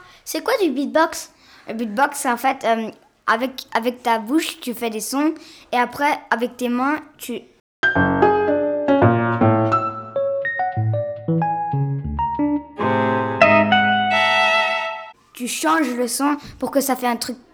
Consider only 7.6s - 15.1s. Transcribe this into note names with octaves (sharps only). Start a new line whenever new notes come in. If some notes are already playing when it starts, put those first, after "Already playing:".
G6
F#1
G#4
D4
C#4
A#2
A2
E6
C#5
A#6
F#5
A2
D5
E3
G#5
C#3
D2
A#5
D4
A2 C3 G#4
G#2 D#4 D#5 E5
F#5
E5 A5 A#5